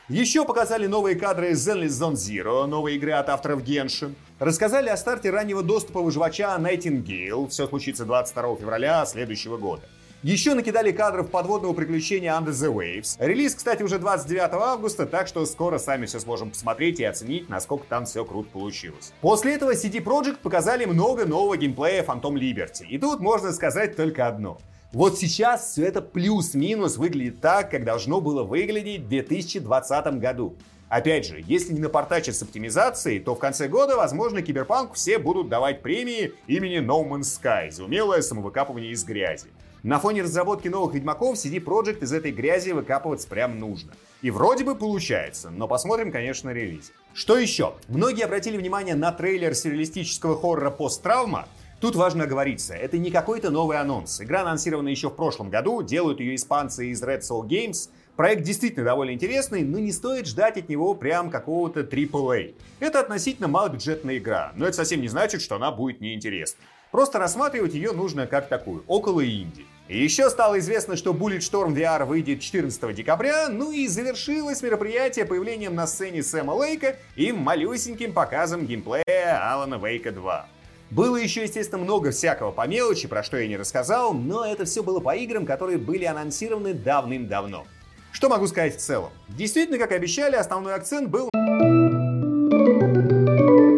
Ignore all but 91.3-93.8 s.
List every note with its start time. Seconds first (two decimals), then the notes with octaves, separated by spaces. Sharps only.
91.34 A3 E5
91.47 D5
91.60 B2 E4 E5
91.92 B2
92.22 D4
92.51 A3 D4 D5
92.59 C#5
92.66 B3 B4
92.81 B2 G4
92.95 F#4
93.10 B2 G4
93.27 D5
93.38 D4 C#5
93.48 B4
93.58 A4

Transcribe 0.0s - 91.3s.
Еще показали новые кадры Zenless Zone Zero, новой игры от авторов Genshin. Рассказали о старте раннего доступа выживача Nightingale, все случится 22 февраля следующего года. Еще накидали кадров подводного приключения Under the Waves. Релиз, кстати, уже 29 августа, так что скоро сами все сможем посмотреть и оценить, насколько там все круто получилось. После этого CD Projekt показали много нового геймплея Phantom Liberty. И тут можно сказать только одно. Вот сейчас все это плюс-минус выглядит так, как должно было выглядеть в 2020 году. Опять же, если не напортачить с оптимизацией, то в конце года, возможно, Киберпанк все будут давать премии имени No Man's Sky за умелое самовыкапывание из грязи. На фоне разработки новых Ведьмаков CD Projekt из этой грязи выкапываться прям нужно. И вроде бы получается, но посмотрим, конечно, релиз. Что еще? Многие обратили внимание на трейлер сюрреалистического хоррора «Посттравма», Тут важно оговориться, это не какой-то новый анонс. Игра анонсирована еще в прошлом году, делают ее испанцы из Red Soul Games. Проект действительно довольно интересный, но не стоит ждать от него прям какого-то AAA. Это относительно малобюджетная игра, но это совсем не значит, что она будет неинтересной. Просто рассматривать ее нужно как такую, около инди. И еще стало известно, что Bulletstorm VR выйдет 14 декабря, ну и завершилось мероприятие появлением на сцене Сэма Лейка и малюсеньким показом геймплея Алана Вейка 2. Было еще, естественно, много всякого по мелочи, про что я не рассказал, но это все было по играм, которые были анонсированы давным-давно. Что могу сказать в целом? Действительно, как и обещали, основной акцент был